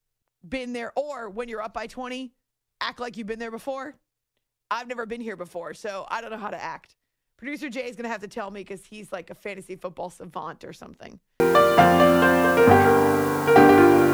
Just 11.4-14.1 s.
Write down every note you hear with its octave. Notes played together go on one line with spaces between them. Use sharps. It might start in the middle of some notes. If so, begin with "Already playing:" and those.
Already playing: F2 F3 C4 F4 G4 A#4
D5
F2 F3 C4 F5
D5
C5
C5
A#4
G1 G2 D3 G4
A#4
A#4
G1 G2 D3 G4
G4
F4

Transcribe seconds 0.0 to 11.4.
Been there, or when you're up by 20, act like you've been there before. I've never been here before, so I don't know how to act. Producer Jay is going to have to tell me because he's like a fantasy football savant or something.